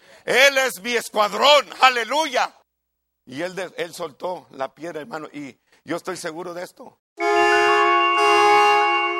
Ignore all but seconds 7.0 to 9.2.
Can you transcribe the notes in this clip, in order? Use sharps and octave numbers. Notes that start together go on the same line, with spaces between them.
F4 G#4 C#7
F7
F#6
C#6
C#7
F7
F4 G#4 F#6
C#6
C#7
F7
F#6
C#6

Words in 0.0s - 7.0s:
Él es mi escuadrón. Aleluya. Y él, él soltó la piedra, hermano. Y yo estoy seguro de esto.